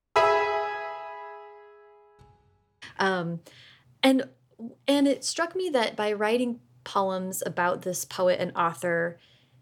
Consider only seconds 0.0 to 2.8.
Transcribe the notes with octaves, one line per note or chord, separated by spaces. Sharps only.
G#4 E5 G#5 B5 E6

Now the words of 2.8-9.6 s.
um, and and it struck me that by writing poems about this poet and author,